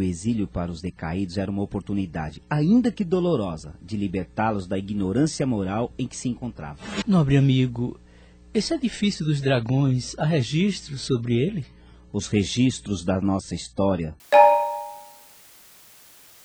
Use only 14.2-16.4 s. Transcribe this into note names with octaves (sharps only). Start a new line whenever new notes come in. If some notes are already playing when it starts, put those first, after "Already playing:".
D5 G#5 A#5